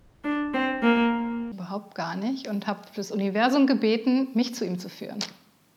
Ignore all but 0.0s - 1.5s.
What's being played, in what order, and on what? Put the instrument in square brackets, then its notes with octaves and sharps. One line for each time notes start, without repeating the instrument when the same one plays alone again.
[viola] D4
C4
A#3